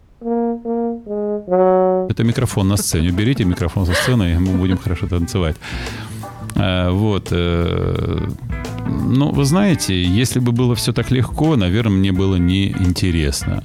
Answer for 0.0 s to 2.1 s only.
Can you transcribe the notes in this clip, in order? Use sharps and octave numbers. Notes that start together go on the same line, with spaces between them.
A#3
A#3
G#3
F#3